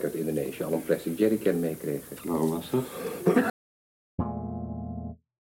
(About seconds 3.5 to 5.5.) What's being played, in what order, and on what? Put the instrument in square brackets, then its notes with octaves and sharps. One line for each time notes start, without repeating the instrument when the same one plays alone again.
[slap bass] E2 A#2 G#3 A3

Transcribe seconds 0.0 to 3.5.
uit Indonesië al een plastic jerrycan meekregen. Waarom was dat?